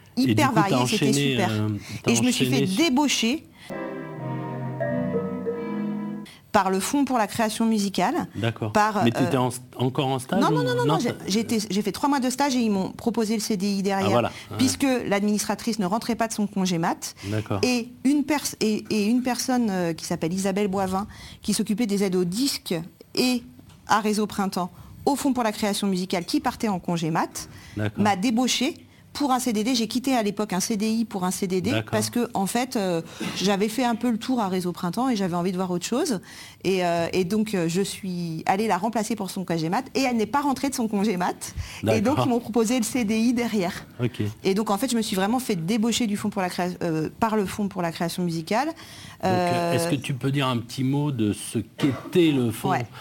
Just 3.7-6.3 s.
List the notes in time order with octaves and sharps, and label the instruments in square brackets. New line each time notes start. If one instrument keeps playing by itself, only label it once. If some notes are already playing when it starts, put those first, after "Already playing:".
Already playing: [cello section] D#3 G3 C4 E4 G4 [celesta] C#5 D#5
[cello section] C3 F3 A#3 D#4
[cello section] G2 D#3 F#3 B3 [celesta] D5 E5
[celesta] A#4
[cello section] D#3 G#3 B3 E4 [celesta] A#4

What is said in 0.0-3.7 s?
hyper varié, c'était super. et je me suis fait débaucher